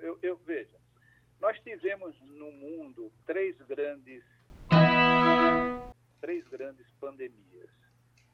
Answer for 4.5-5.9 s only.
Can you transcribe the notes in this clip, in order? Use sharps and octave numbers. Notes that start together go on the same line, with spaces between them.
E3 B3 E4 D#5 B5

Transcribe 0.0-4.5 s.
Eu, eu veja, nós tivemos no mundo três grandes,